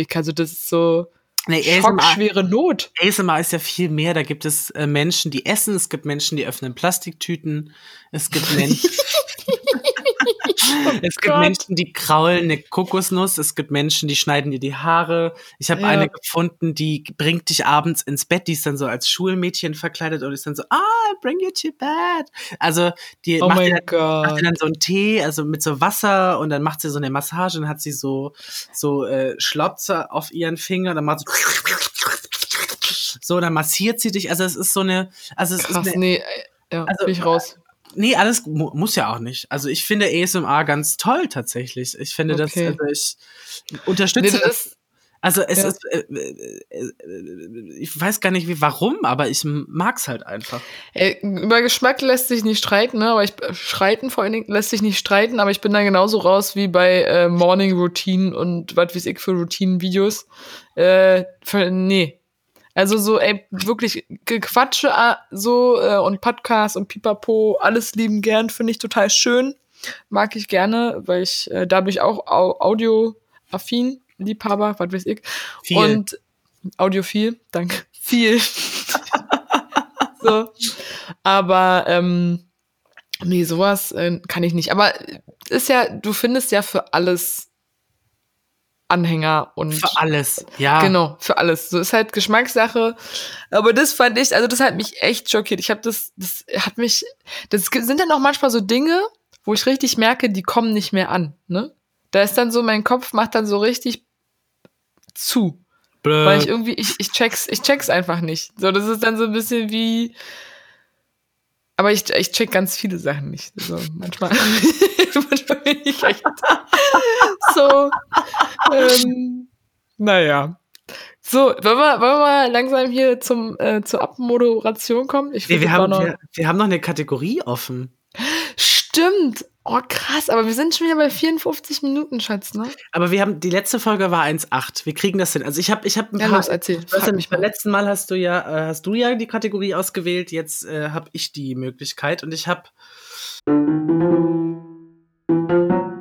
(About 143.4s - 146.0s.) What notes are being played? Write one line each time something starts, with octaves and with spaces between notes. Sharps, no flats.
D3
D#3
E3
F3
E3
E3
F3
F#3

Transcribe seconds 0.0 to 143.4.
Ich kann so, das ist so nee, ASMR, schockschwere Not. ASMR ist ja viel mehr. Da gibt es äh, Menschen, die essen. Es gibt Menschen, die öffnen Plastiktüten. Es gibt Menschen, es gibt Gott. Menschen, die kraulen eine Kokosnuss. Es gibt Menschen, die schneiden dir die Haare. Ich habe Ja. eine gefunden, die bringt dich abends ins Bett. Die ist dann so als Schulmädchen verkleidet und ist dann so, ah, bring you to bed. Also die Oh macht, dir, dann- macht dir dann so einen Tee, also mit so Wasser und dann macht sie so eine Massage und hat sie so so äh, Schlotzer auf ihren Finger. Dann macht sie so, dann massiert sie dich. Also es ist so eine, also es Krass, ist eine, nee, ja, Also, bin ich raus. Nee, alles mu muss ja auch nicht. Also ich finde ASMR ganz toll tatsächlich. Ich finde Okay. das, also ich unterstütze Nee, das. das, Also es ja. ist, äh, äh, äh, ich weiß gar nicht wie, warum, aber ich mag's halt einfach. ey, über Geschmack lässt sich nicht streiten, ne? Aber ich äh, streiten vor allen Dingen lässt sich nicht streiten, aber ich bin da genauso raus wie bei äh, Morning Routine und was weiß ich für Routinen-Videos. Äh, für, nee. Also so, ey, wirklich Gequatsche äh, so äh, und Podcast und Pipapo, alles lieben gern, finde ich total schön. Mag ich gerne, weil ich äh, dadurch auch au audioaffin, Liebhaber, was weiß ich. Viel. Und audiophil, danke. Viel. so. Aber ähm, nee, sowas äh, kann ich nicht. Aber ist ja, du findest ja für alles Anhänger und Für alles. Ja. Genau, für alles. So ist halt Geschmackssache. Aber das fand ich, also das hat mich echt schockiert. Ich habe das, das hat mich, das sind dann auch manchmal so Dinge, wo ich richtig merke, die kommen nicht mehr an. Ne? Da ist dann so, mein Kopf macht dann so richtig zu. Blöd. Weil ich irgendwie, ich, ich check's, ich check's einfach nicht. So, das ist dann so ein bisschen wie. Aber ich, ich check ganz viele Sachen nicht. So, manchmal, manchmal bin ich echt so. Ähm, naja. So, wollen wir, wollen wir mal langsam hier zum, äh, zur Abmoderation kommen? Ich nee, wir, haben, noch wir, wir haben noch eine Kategorie offen. Stimmt. Oh, krass, aber wir sind schon wieder bei 54 Minuten, Schatz, ne? Aber wir haben, die letzte Folge war 1,8. Wir kriegen das hin. Also ich habe ich hab ein ja, paar. Los, erzähl. Weißt du, beim letzten Mal hast du ja, äh, hast du ja die Kategorie ausgewählt, jetzt äh, habe ich die Möglichkeit und ich habe